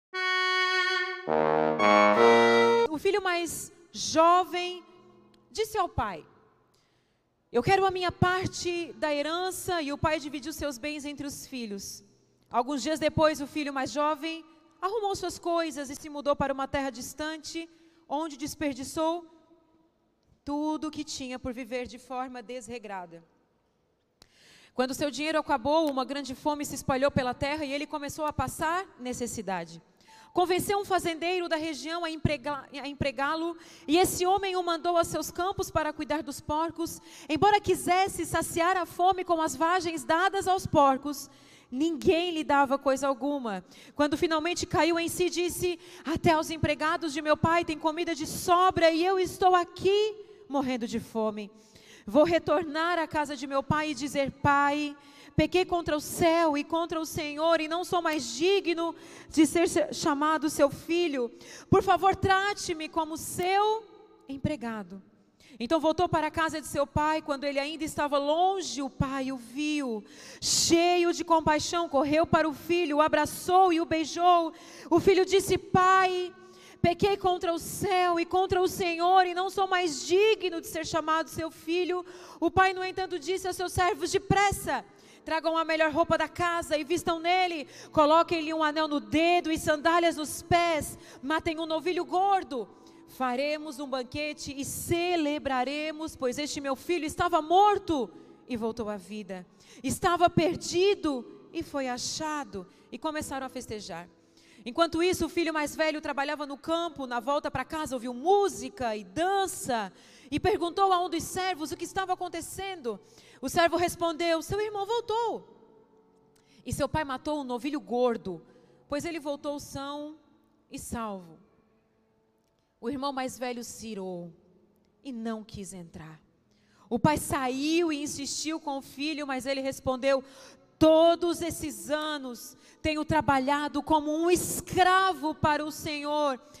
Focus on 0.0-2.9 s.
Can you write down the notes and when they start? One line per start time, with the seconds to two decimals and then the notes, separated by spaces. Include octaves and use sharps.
0.15 F#4
1.27 D#2
1.79 G#2 C#6
2.16 A#2 A#4 E5